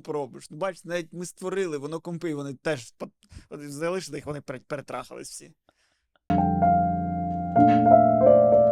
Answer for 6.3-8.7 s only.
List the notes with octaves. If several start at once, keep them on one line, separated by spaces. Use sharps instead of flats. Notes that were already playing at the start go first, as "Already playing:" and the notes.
Already playing: F2 D3 G3 D4 F5
G5
F5
A#2 A3 D4 F5
F5
E5
C5
D5
D5